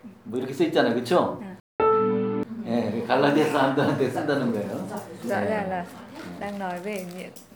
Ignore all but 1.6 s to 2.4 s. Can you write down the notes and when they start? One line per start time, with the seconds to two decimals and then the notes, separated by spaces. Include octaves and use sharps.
1.80 A#2 G3 B3 D4 A4